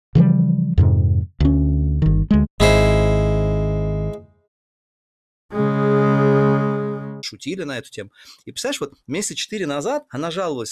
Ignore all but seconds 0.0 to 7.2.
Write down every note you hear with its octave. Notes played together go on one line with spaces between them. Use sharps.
C#3 E3 F3 G3
F2 G#2 C3
D2 C#4
G1 D#3
D2 G#3
G#1 G#3 E4 C5
C#3 G#3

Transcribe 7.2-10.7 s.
шутили на эту тему. И представляешь, вот месяца четыре назад она жаловалась,